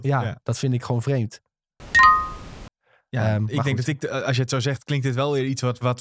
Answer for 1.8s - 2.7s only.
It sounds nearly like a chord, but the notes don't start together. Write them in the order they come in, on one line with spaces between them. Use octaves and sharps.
A#6 C6 D#6